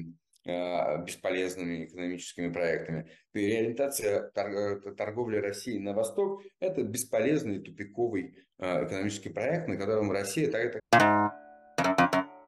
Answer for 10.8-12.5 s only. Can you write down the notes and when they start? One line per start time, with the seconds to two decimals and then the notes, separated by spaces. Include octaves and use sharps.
10.93 A#2
11.00 G#2
11.78 F2
11.84 F#2
11.98 F2
12.13 F#2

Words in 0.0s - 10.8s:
а, бесполезными экономическими проектами. Переориентация торговли России на восток– это бесполезный тупиковый а, экономический проект, на котором Россия, это